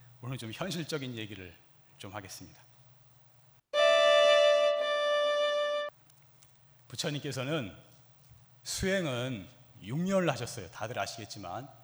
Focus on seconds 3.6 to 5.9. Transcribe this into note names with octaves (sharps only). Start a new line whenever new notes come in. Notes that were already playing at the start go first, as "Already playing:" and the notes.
D5 E5
D5